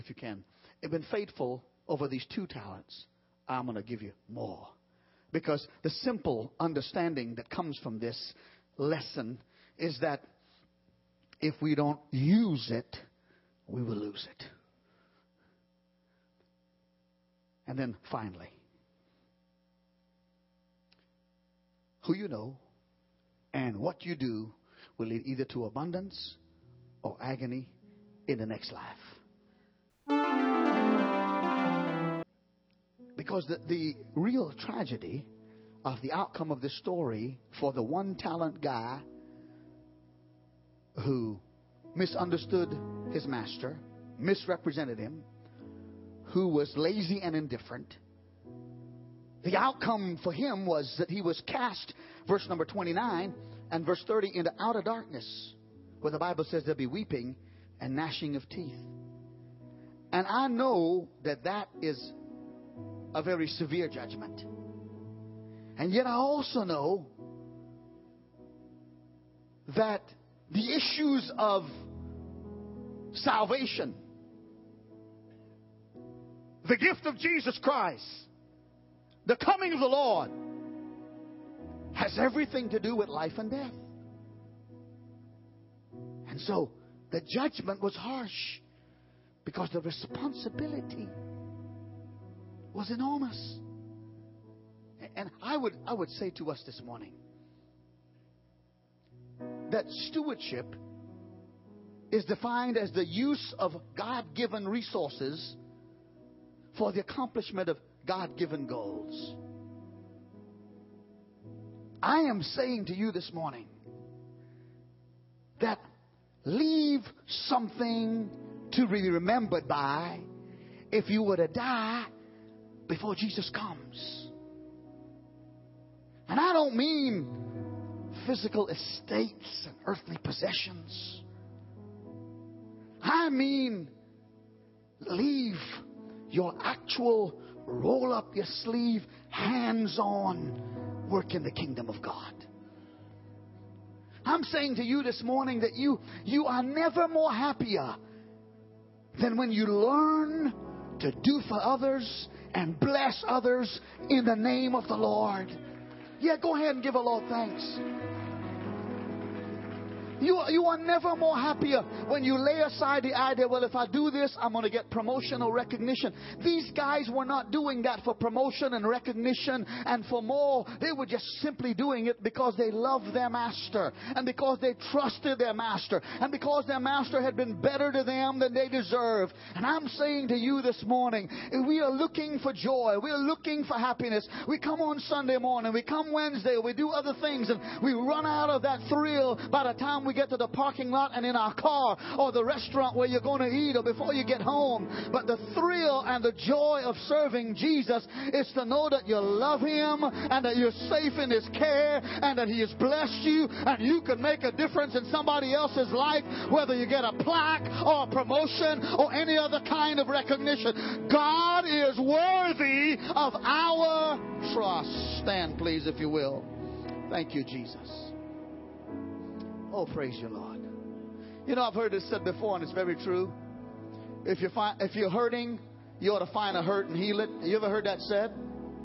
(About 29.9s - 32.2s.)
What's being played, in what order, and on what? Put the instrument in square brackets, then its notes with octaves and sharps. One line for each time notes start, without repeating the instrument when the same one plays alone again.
[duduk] D4 [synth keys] A4
[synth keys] F4
[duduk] C4
[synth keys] G4
[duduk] B3 [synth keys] E4
[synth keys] D4
[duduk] G3
[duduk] A3 [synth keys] C4
[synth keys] C4
[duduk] G3 [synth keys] C4
[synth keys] D4
D4
[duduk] G3 [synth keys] F4
[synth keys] C4
[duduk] G3 [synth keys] D4
[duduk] F3
[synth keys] D4
[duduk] E3 [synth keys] E4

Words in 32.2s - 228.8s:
Because the, the real tragedy of the outcome of this story for the one talent guy who misunderstood his master, misrepresented him, who was lazy and indifferent. The outcome for him was that he was cast, verse number 29 and verse 30, into outer darkness, where the Bible says there'll be weeping and gnashing of teeth. And I know that that is a very severe judgment. And yet I also know that the issues of salvation, the gift of Jesus Christ, the coming of the Lord, has everything to do with life and death. And so the judgment was harsh because the responsibility was enormous. And I would, I would say to us this morning that stewardship is defined as the use of God given resources for the accomplishment of God given goals. I am saying to you this morning that leave something to be remembered by if you were to die before Jesus comes. And I don't mean physical estates and earthly possessions. I mean leave your actual roll up your sleeve, hands on work in the kingdom of God. I'm saying to you this morning that you, you are never more happier than when you learn to do for others and bless others in the name of the Lord. Yeah, go ahead and give a Lord thanks. You, you are never more happier when you lay aside the idea, well, if I do this, I'm going to get promotion or recognition. These guys were not doing that for promotion and recognition and for more. They were just simply doing it because they loved their master and because they trusted their master and because their master had been better to them than they deserved. And I'm saying to you this morning, we are looking for joy. We are looking for happiness. We come on Sunday morning. We come Wednesday. We do other things and we run out of that thrill by the time we we get to the parking lot and in our car or the restaurant where you're going to eat or before you get home. But the thrill and the joy of serving Jesus is to know that you love Him and that you're safe in His care and that He has blessed you and you can make a difference in somebody else's life, whether you get a plaque or a promotion or any other kind of recognition. God is worthy of our trust. Stand, please, if you will. Thank you, Jesus. Oh, praise you, Lord. You know, I've heard this said before, and it's very true. If you're, fi- if you're hurting, you ought to find a hurt and heal it. You ever heard that said?